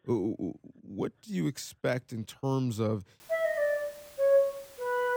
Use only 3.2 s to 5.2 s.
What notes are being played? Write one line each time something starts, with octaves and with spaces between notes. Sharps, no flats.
E5
D#5
D5
C#5
B4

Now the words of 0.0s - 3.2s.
What do you expect in terms of